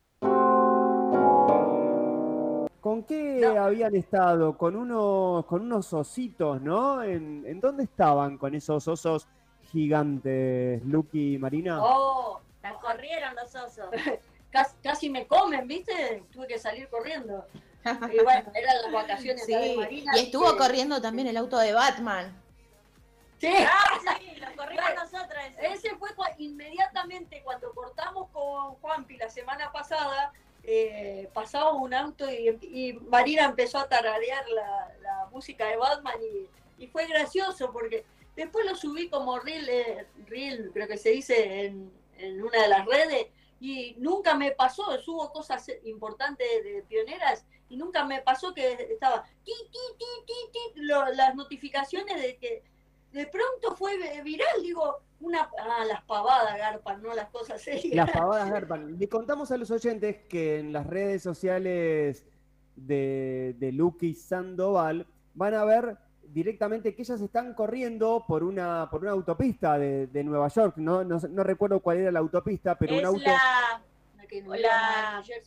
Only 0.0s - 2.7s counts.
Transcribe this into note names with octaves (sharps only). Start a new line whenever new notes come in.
C3 A3 C4 F#4
G#2 B2 E3 C#4
D3 D#3